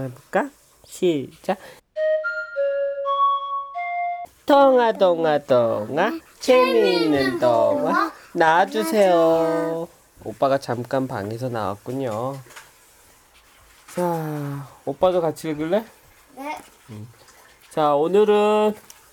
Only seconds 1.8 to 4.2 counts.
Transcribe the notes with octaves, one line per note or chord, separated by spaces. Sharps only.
D#5
F6
C#5
C#6
F5